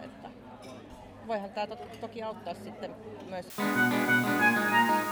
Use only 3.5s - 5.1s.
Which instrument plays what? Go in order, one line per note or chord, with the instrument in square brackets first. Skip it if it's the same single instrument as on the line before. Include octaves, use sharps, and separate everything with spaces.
[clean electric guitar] G#3 B3 D4
[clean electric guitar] B2 [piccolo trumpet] F#5
[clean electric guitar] G#3 B3 D4
[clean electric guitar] B2 [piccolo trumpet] F#5
[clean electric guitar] G#3 B3 D4
[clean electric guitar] A#2 [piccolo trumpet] G#5
[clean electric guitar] G#3 D#4
[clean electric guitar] A#2 [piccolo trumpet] A#5
[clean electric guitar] G#3 D#4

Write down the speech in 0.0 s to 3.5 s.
Että voihan tämä to- toki auttaa sitten myös